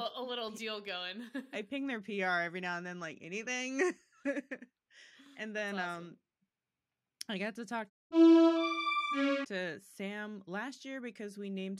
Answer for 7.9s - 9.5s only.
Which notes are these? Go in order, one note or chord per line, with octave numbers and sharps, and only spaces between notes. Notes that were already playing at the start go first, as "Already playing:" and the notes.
E4
D6
C#4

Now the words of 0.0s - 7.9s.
like- a little deal going. I ping their PR every now and then, like anything. and then awesome. um I got to talk